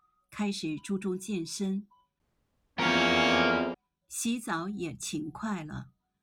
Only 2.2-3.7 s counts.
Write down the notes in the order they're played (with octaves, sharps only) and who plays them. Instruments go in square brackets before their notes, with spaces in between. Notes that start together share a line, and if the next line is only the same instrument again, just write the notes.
[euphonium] E2 [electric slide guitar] F3 C4 [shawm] C#4 [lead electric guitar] A#4 F5